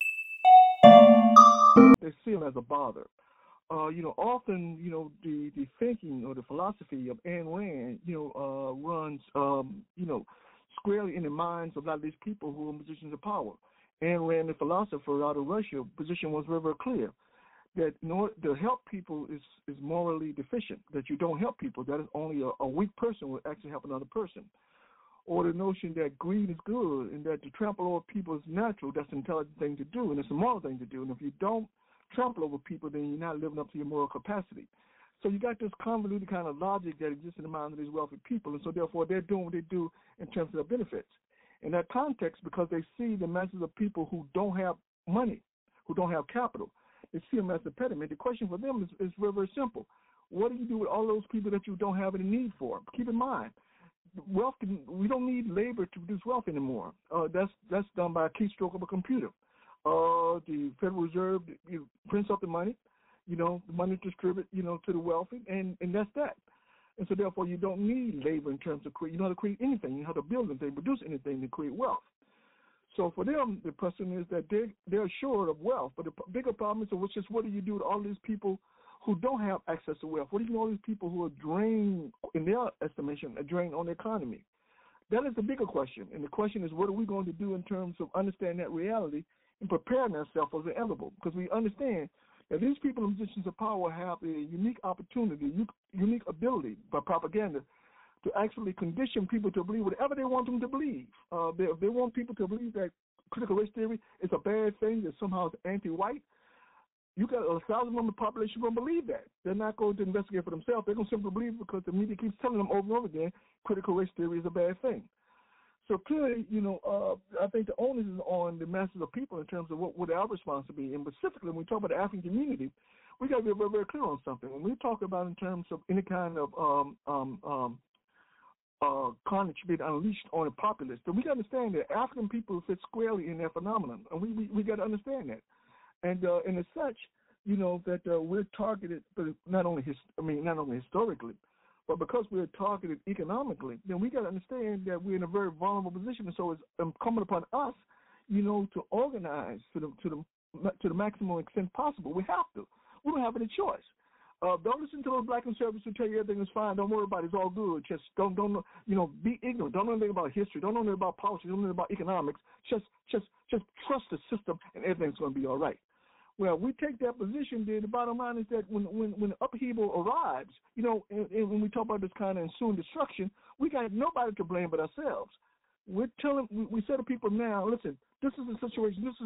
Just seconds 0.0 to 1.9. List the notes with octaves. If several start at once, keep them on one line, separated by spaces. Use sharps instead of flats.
E7
F#5
A3 A#3 D5 F5
D6 D#6
A3 C4 A#4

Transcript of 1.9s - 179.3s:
They see them as a bother. uh, you know, often, you know, the, the thinking or the philosophy of Ayn Rand, you know, uh, runs, um, you know, squarely in the minds of a lot of these people who are in positions of power. Ayn Rand, the philosopher out of Russia, position was very, very clear that in to help people is, is morally deficient, that you don't help people. That is only a, a weak person will actually help another person. Or the notion that greed is good and that to trample over people is natural, that's an intelligent thing to do and it's a moral thing to do. And if you don't trample over people, then you're not living up to your moral capacity. So you got this convoluted kind of logic that exists in the minds of these wealthy people, and so therefore they're doing what they do in terms of their benefits. In that context, because they see the masses of people who don't have money, who don't have capital, they see them as impediment. The question for them is, is very, very simple. What do you do with all those people that you don't have any need for? Keep in mind, wealth can, we don't need labor to produce wealth anymore. Uh, that's that's done by a keystroke of a computer. Uh, the Federal Reserve prints up the money, you know, the money distribute, you know, to the wealthy, and and that's that. And so therefore, you don't need labor in terms of create. You know how to create anything. You know how to build anything, produce anything to create wealth. So for them, the question is that they they're assured of wealth, but the bigger problem is which is what do you do with all these people who don't have access to wealth? What do you do with all these people who are drained, in their estimation, a drain on the economy? That is the bigger question, and the question is what are we going to do in terms of understanding that reality and preparing ourselves for the inevitable? Because we understand that these people in positions of power have a unique opportunity, unique ability by propaganda to actually condition people to believe whatever they want them to believe. Uh, they, if they want people to believe that critical race theory is a bad thing, that somehow it's anti-white, you got a thousand of the population going to believe that. They're not going to investigate for themselves. They're going to simply believe because the media keeps telling them over and over again critical race theory is a bad thing. So clearly, you know, uh, I think the onus is on the masses of people in terms of what would our responsibility. And specifically, when we talk about the African community, we got to be very, very clear on something. When we talk about in terms of any kind of um, um, um, uh, carnage being unleashed on the populace, then we got to understand that African people fit squarely in that phenomenon, and we we, we got to understand that. And uh, and as such, you know that uh, we're targeted, but not only his, I mean, not only historically, but because we're targeted economically, then we got to understand that we're in a very vulnerable position. And so it's incumbent upon us, you know, to organize to the to the to the maximum extent possible. We have to. We don't have any choice. Uh, don't listen to those black conservatives who tell you everything is fine. Don't worry about it. It's all good. Just don't don't you know be ignorant. Don't know anything about history. Don't know anything about politics. Don't know anything about economics. Just just just trust the system, and everything's going to be all right. Well, we take that position. Then the bottom line is that when when when upheaval arrives, you know, and, and when we talk about this kind of ensuing destruction, we got nobody to blame but ourselves. We're telling we, say to people now, listen, this is the situation, this is the